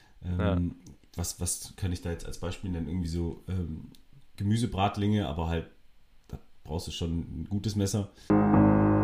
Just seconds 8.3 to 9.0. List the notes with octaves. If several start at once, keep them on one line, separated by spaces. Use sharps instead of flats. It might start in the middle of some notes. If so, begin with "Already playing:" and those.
Already playing: G#1 G#2 D#3 G#3
G#1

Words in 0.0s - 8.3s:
Ähm, Ja. was, was kann ich da jetzt als Beispiel nennen? Irgendwie so ähm, Gemüsebratlinge, aber halt, da brauchst du schon ein gutes Messer,